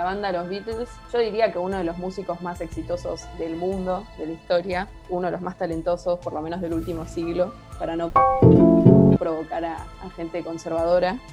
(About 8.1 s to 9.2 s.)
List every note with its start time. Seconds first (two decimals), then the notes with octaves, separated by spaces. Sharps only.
8.16 C5 G5 C#6
8.42 C2 F2 F3 D#4 A4 A#4
8.55 F3 A3 C#4 E4
8.85 F#1 F#3 A3 C#4 G#4